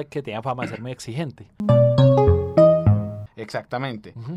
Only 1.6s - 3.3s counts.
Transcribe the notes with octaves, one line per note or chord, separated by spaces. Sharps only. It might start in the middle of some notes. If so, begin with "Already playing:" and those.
Already playing: G#3
B2 D5
C3 C#5
G#4
F2
E3 D#5
G#2